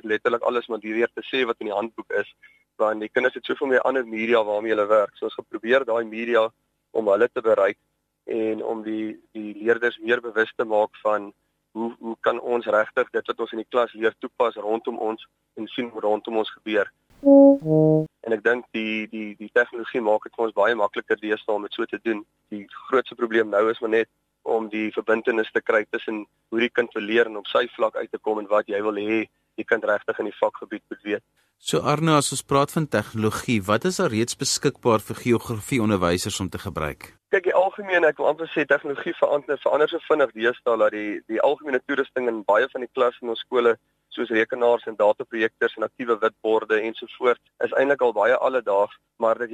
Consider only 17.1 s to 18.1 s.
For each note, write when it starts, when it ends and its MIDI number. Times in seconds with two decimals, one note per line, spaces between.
17.25 17.51 61
17.64 18.00 51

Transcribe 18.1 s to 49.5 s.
en ek dink die die die tegnologie maak dit vir ons baie makliker deesdae om dit so te doen. Die grootste probleem nou is maar net om die verbintenis te kry tussen hoe die kind wil leer en op sy vlak uit te kom en wat jy wil hê die kind regtig in die vakgebied moet weet. So Arno, as ons praat van tegnologie, wat is al reeds beskikbaar vir geografie onderwysers om te gebruik? Kyk, die algemene, ek wil amper sê tegnologie verander verander so vinnig deesdae dat die die algemene toerusting in baie van die klasse in ons skole soos rekenaars en dataprojektors en aktiewe witborde ensovoorts is eintlik al baie alledaags, maar dit